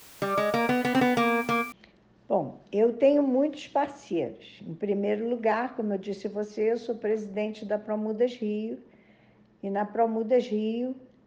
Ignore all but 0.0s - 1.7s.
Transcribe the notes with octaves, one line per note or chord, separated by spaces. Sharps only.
G3
G#3
A#3
B3
B3
C4
B3
A#3
A#3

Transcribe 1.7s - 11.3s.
Bom, eu tenho muitos parceiros. Em primeiro lugar, como eu disse a você, eu sou presidente da Promudas Rio e na Promudas Rio